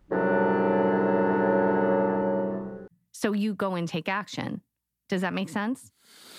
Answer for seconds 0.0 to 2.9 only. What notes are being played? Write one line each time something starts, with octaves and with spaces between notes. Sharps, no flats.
F#2 A2 C3 F#3 G3 D4